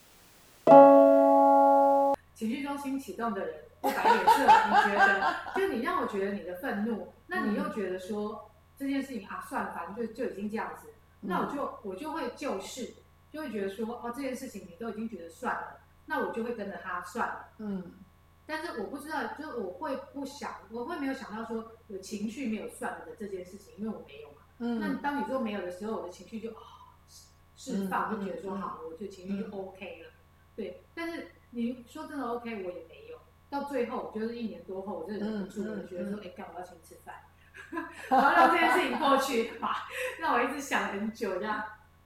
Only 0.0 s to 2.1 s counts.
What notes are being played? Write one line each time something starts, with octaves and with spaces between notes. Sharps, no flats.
C#4 E5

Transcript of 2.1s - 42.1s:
情绪中心启动的人不摆脸色，你觉得？就你让我觉得你的愤怒，那你又觉得说这件事情啊，算了，反正就就已经这样子，那我就我就会就是，就会觉得说哦，这件事情你都已经觉得算了，那我就会跟着他算了。嗯但是我不知道，就是我会不想，我会没有想到说有情绪没有算了的这件事情，因为我没有嘛。那嗯当你说没有的时候，我的情绪就啊释释放，嗯就觉得说嗯好，我就情绪就 OK 了。对，但是你说真的 OK，我也没有。到最后，就是一年多后，我真的忍不住，嗯我就觉得说，嗯哎，干我要请你吃饭，我要让这件事情过去吧，让我一直想很久这样。